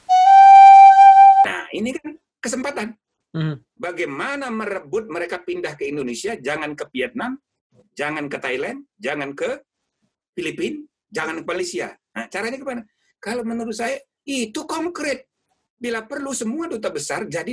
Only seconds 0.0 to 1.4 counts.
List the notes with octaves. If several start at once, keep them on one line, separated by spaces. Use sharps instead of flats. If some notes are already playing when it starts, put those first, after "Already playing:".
F#5
G5